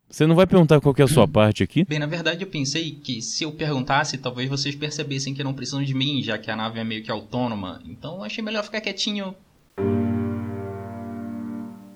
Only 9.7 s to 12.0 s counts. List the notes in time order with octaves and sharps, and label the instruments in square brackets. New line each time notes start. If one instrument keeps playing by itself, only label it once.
[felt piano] G2 A#2 [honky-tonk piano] G3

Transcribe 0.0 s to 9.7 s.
Você não vai perguntar qual é a sua parte aqui? Bem, na verdade eu pensei que se eu perguntasse, talvez vocês percebessem que não precisam de mim, já que a nave é meio que autônoma. Então eu achei melhor ficar quietinho.